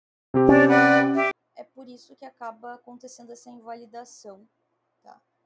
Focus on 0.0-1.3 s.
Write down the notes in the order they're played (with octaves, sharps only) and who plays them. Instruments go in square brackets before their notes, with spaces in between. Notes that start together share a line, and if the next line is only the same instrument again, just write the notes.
[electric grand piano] C3 C4 G4
[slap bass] C#4 [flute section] D4 C#5 D5
[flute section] B4 D5 F#5
G4 E5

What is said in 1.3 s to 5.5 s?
é por isso que acaba acontecendo essa invalidação, tá?